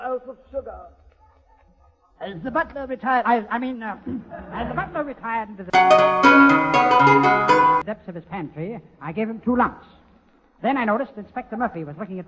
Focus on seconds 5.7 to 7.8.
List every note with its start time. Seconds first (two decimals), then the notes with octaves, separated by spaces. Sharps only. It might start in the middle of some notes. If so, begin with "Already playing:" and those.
5.73 F#3 F#5
5.90 D#5
5.98 F#3
6.23 C#4 B4
6.49 D#3
6.74 B3 C#5
6.91 B4
6.99 C#3
7.07 G#4
7.23 G#3 F#4
7.48 D#3 B4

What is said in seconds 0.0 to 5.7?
out of sugar. As the butler retired, I, I mean, uh, as the butler retired into the